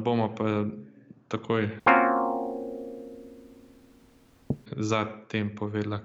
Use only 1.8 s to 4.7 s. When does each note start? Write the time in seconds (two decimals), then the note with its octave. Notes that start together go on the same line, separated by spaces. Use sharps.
1.86 A#3 C4 C#4 F4 F#4 A#4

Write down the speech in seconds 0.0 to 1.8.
bomo pa takoj